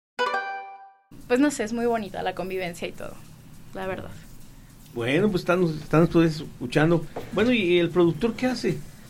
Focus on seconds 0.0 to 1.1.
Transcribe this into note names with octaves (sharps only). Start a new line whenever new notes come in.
B4
D5
G5